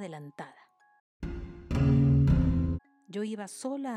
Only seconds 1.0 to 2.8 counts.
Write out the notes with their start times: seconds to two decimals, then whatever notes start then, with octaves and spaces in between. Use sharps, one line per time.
1.23 F4
1.71 D#2 C#3
2.27 E2 C4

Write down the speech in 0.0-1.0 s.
adelantada.